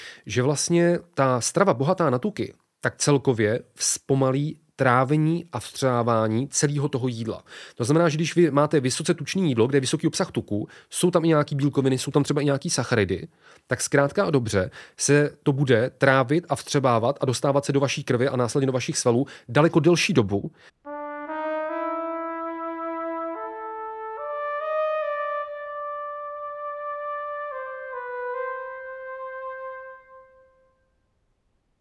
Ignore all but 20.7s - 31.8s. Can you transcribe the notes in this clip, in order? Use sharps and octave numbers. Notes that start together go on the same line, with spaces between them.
D4
D#4
E4
A4
D5
D#5
D5
D5
C5
B4
C5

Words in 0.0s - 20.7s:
že vlastně ta strava bohatá na tuky, tak celkově vzpomalí trávení a vstřebávání celého toho jídla. To znamená, že když vy máte vysoce tučný jídlo, kde je vysoký obsah tuku, jsou tam i nějaký bílkoviny, jsou tam třeba i nějaký sacharidy, tak zkrátka a dobře se to bude trávit a vstřebávat a dostávat se do vaší krve a následně do vašich svalů daleko delší dobu,